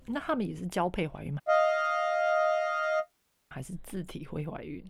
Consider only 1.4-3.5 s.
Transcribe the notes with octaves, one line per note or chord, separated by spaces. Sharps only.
D#5 F5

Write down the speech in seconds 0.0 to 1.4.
那他们也是交配怀孕吗？